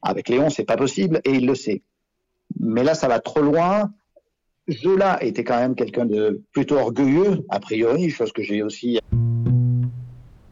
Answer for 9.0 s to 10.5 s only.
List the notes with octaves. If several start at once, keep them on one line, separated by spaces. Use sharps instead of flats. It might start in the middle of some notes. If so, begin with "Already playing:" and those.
A#2
B2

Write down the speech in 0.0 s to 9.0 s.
Avec Léon, c'est pas possible et il le sait. Mais là, ça va trop loin. Zola était quand même quelqu'un de plutôt orgueilleux, a priori, chose que j'ai aussi.